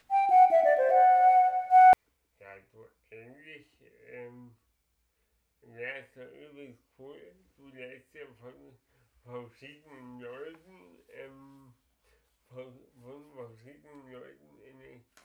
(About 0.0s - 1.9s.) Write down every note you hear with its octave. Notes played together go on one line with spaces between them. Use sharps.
G5
F#5
E5
D5
C5
F#5
F#5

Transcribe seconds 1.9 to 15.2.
ja, du eigentlich ähm, wäre es ja übelst cool, du lässt ja von verschiedenen Leuten ähm, von, von verschiedenen Leuten eine